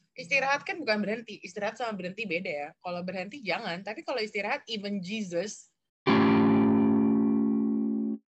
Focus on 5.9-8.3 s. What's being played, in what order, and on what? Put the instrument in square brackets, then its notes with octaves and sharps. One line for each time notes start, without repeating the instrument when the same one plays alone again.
[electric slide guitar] A3 C#4 F4 G4